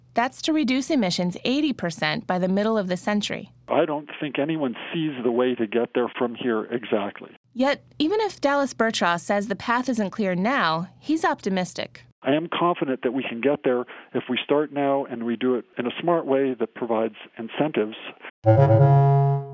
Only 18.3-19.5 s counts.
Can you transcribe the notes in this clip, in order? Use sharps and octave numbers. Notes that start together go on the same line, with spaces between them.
A2
C#3
A2
C#3